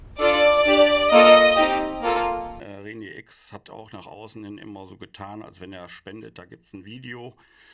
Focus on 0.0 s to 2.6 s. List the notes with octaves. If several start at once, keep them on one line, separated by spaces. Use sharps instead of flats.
D4 F4 A4 D5
D4 G4
A#3 F4 A4 D#5
C4 D#4 G4
A#3 F4 A4